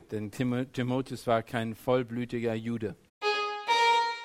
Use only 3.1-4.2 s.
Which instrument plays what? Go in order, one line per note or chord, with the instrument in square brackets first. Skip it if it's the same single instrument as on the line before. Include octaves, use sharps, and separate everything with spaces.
[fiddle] G#4
A#4